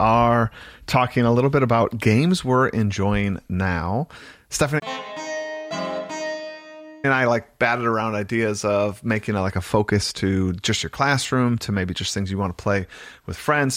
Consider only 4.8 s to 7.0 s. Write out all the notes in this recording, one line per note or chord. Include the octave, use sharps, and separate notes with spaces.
A3 C4
G#3
D#4
F2 G3 E5
D#4